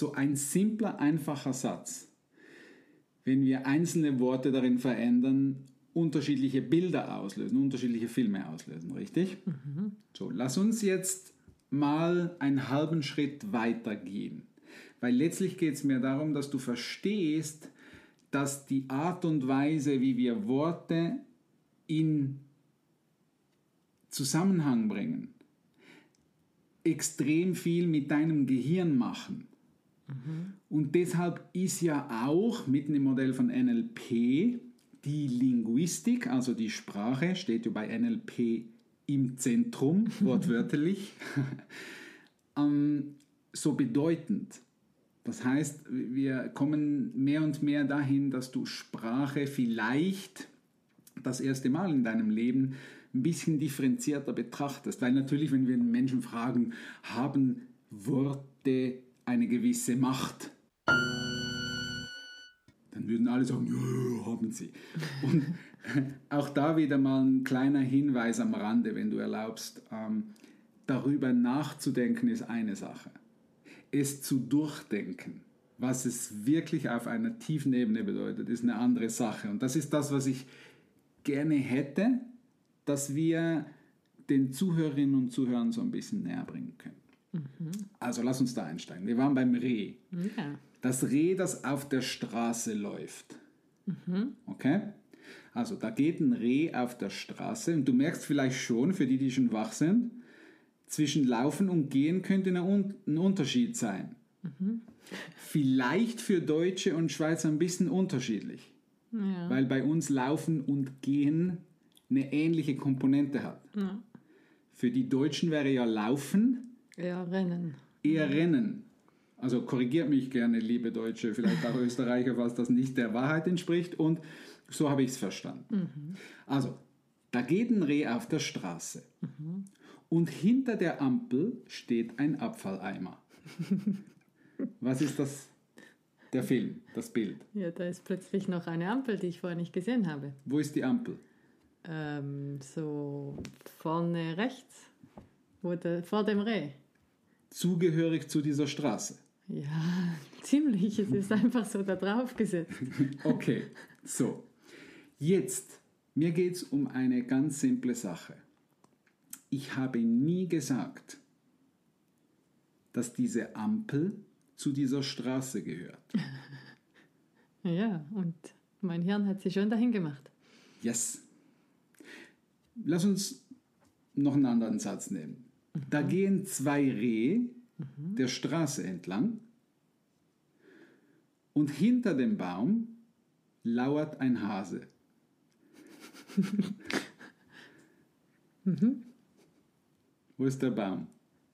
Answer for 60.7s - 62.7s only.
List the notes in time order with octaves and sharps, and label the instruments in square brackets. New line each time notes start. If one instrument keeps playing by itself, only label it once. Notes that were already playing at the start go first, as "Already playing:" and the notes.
[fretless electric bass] D1 D2 B2 [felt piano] F6 [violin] F#6